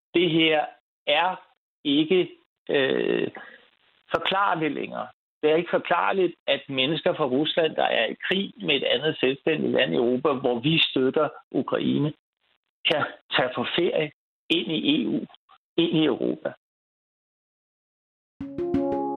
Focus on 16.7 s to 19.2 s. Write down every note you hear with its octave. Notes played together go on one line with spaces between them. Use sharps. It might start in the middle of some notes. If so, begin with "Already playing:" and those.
C#4
F4
C#4
G#4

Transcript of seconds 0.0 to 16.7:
det her er ikke øh, forklarligt længere. Det er ikke forklarligt, at mennesker fra Rusland, der er i krig med et andet selvstændigt land i Europa, hvor vi støtter Ukraine, kan tage på ferie ind i EU, ind i Europa